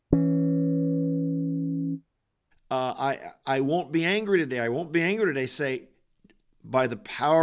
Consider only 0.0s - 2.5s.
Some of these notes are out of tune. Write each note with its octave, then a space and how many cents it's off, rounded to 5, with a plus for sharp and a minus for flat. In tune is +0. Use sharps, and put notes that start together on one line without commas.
E3 +0 C#4 +0